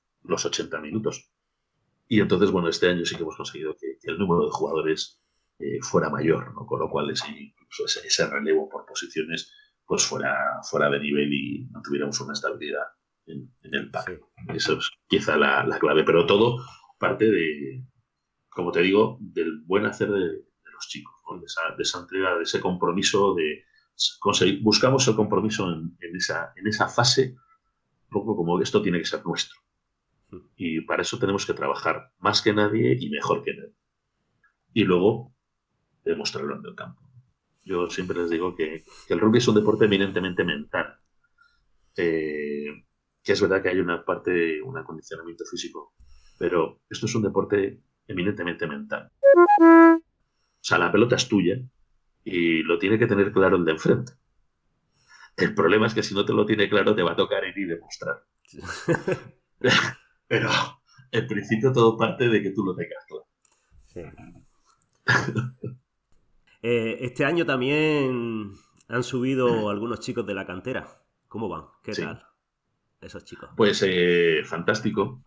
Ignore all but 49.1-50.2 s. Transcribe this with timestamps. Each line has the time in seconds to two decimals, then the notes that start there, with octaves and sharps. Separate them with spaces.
49.23 C#5
49.35 F4
49.47 G#5
49.59 E4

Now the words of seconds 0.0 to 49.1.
los 80 minutos. Y entonces, bueno, este año sí que hemos conseguido que, el número de jugadores eh, fuera mayor, ¿no? con lo cual ese, ese, relevo por posiciones pues fuera, fuera de nivel y no tuviéramos una estabilidad en, el pack. Eso es quizá la, clave, pero todo parte de, como te digo, del buen hacer de, los chicos, de, esa, entrega, de ese compromiso, de buscamos el compromiso en, esa, en esa fase, un poco como esto tiene que ser nuestro. Hmm. Y para eso tenemos que trabajar más que nadie y mejor que nadie. Y luego demostrarlo en el campo. Yo siempre les digo que, el rugby es un deporte eminentemente mental. Eh, que es verdad que hay una parte, un acondicionamiento físico, pero esto es un deporte eminentemente mental.